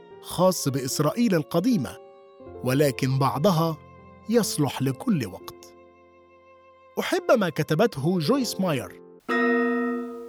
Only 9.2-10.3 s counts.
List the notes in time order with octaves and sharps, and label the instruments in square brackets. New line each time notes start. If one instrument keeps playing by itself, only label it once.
[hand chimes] B3 F4 A#4 D#6 E6 A#6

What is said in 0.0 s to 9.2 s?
خاص بإسرائيل القديمة ولكن بعضها يصلح لكل وقت. أحب ما كتبته جويس ماير